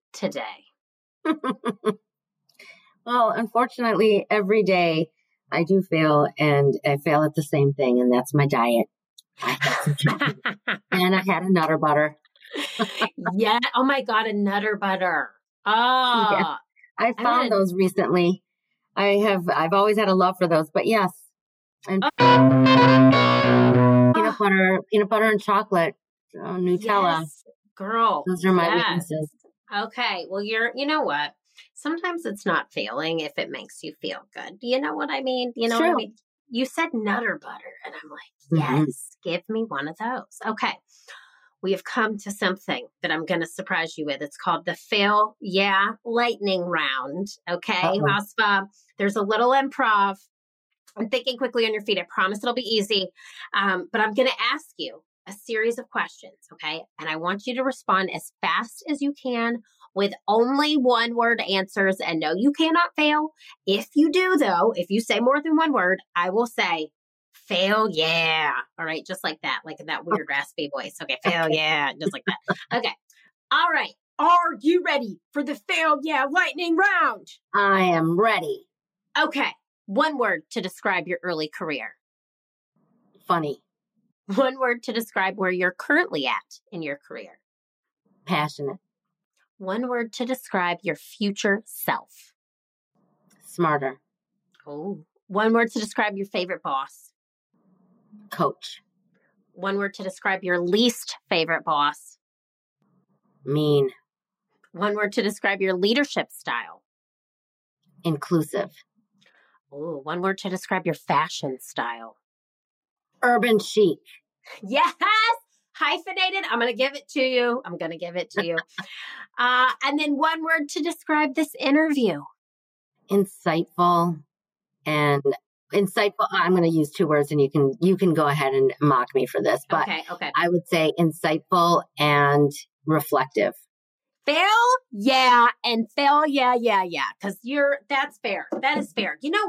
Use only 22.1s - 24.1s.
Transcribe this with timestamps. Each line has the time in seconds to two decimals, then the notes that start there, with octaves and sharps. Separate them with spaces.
22.20 C3 B4
22.51 C3
22.66 C5
22.77 C3 B4
22.88 C5
23.12 B2 C#5
23.43 B2
23.74 B2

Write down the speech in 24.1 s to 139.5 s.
peanut butter, peanut butter and chocolate, uh, Nutella. Yes, girl. Those are my yes. weaknesses. Okay. Well, you're, you know what? Sometimes it's not failing if it makes you feel good. Do you know what I mean? You know what I mean? You said nutter butter, and I'm like, mm-hmm. yes, give me one of those. Okay. We have come to something that I'm going to surprise you with. It's called the fail, yeah, lightning round. Okay, uh There's a little improv. I'm thinking quickly on your feet. I promise it'll be easy. Um, but I'm going to ask you a series of questions, okay? And I want you to respond as fast as you can with only one word answers. And no, you cannot fail. If you do, though, if you say more than one word, I will say, fail, yeah. All right, just like that, like that weird raspy voice. Okay, fail, yeah, just like that. Okay. All right. Are you ready for the fail, yeah, lightning round? I am ready. Okay. One word to describe your early career. Funny. One word to describe where you're currently at in your career. Passionate. One word to describe your future self. Smarter. Oh. One word to describe your favorite boss. Coach. One word to describe your least favorite boss. Mean. One word to describe your leadership style. Inclusive. Oh, one word to describe your fashion style urban chic. Yes, hyphenated. I'm going to give it to you. I'm going to give it to you. uh, and then one word to describe this interview insightful and insightful i'm going to use two words and you can you can go ahead and mock me for this but okay, okay. i would say insightful and reflective fail yeah and fail yeah yeah yeah because you're that's fair that is fair you know